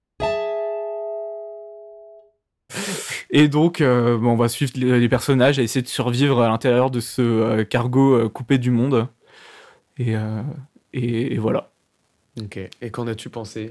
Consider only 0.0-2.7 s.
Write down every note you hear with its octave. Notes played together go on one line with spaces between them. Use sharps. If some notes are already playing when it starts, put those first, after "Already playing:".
G#4 E5 A5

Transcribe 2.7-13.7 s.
Et donc, bon, on va suivre les, les personnages et essayer de survivre à l'intérieur de ce cargo coupé du monde. Et, et, et voilà. Ok, et qu'en as-tu pensé?